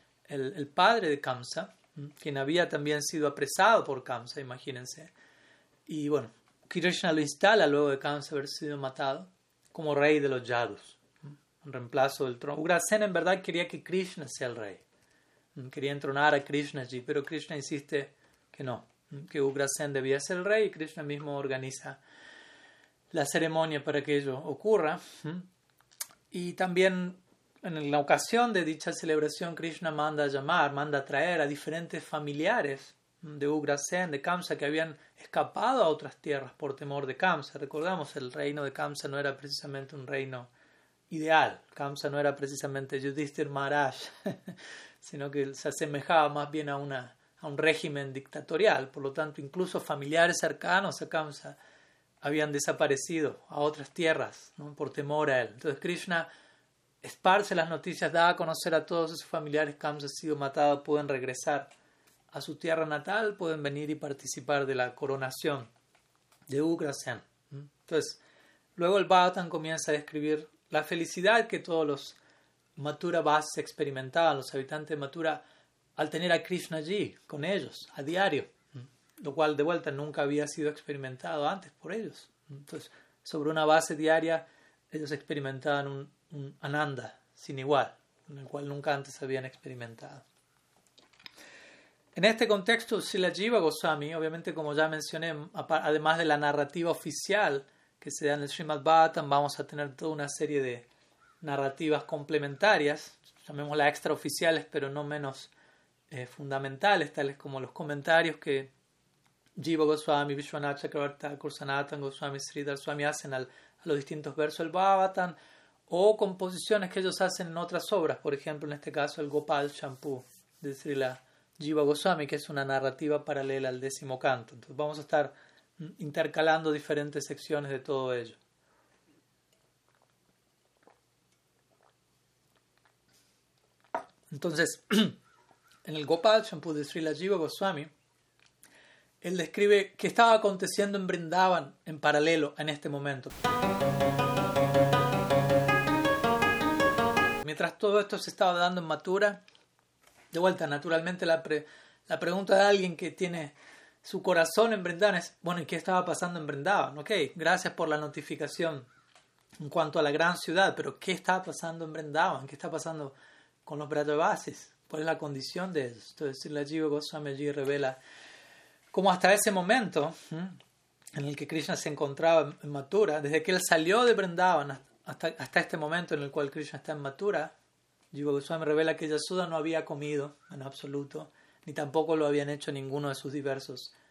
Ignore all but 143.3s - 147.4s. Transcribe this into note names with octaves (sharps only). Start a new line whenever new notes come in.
B3
G3
C#3
C#3
B3
G3
C#3
C#3
B3
G3
C#3
C#3
G#4
D#4
C#5
A#3
G#4
D#4
C#5
A#3
G#4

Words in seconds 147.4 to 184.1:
Mientras todo esto se estaba dando en Matura, de vuelta, naturalmente la pregunta de alguien que tiene su corazón en Brindavan es, bueno, ¿y qué estaba pasando en Brindavan? Ok, gracias por la notificación en cuanto a la gran ciudad, pero ¿qué está pasando en Brindavan? ¿Qué está pasando con los Brajavasis? ¿Cuál es la condición de eso? Entonces, la Jiva Goswami allí revela cómo hasta ese momento en el que Krishna se encontraba en Mathura, desde que él salió de Vrindavan hasta, hasta este momento en el cual Krishna está en Mathura, Jiva Goswami revela que Yasuda no había comido en absoluto, ni tampoco lo habían hecho ninguno de sus diversos